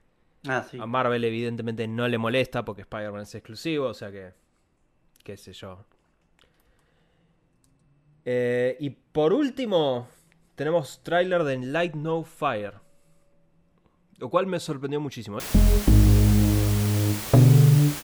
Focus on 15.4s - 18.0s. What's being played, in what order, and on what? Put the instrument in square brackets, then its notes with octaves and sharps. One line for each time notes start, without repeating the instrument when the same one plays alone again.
[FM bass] F1 [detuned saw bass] G#3
[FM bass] A1 [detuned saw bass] G#2
[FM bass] B2 [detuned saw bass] D3